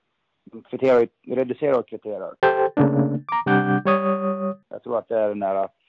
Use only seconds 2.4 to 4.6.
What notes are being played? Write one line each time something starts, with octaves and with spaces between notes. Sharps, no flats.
G4 A4 C5 G5
C#3 A3 A#3 D4
A#5 D6
C3 G3 D4 F#5 D6 G6
G3 C#5 D#6